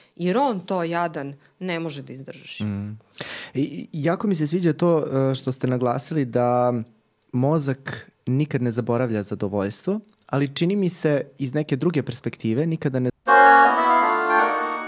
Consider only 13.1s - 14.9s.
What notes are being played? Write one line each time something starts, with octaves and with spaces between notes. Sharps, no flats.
A#3 C#4 F#4 C5
C#5
B3 E4 D#5
E5
F5
A3 D4 F4
G5
A#3 D#4 F#4 F#5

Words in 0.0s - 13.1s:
Jer on to jadan ne može da izdrži. Mm. I, jako mi se sviđa to e, što ste naglasili da mozak nikad ne zaboravlja zadovoljstvo, ali čini mi se iz neke druge perspektive nikada ne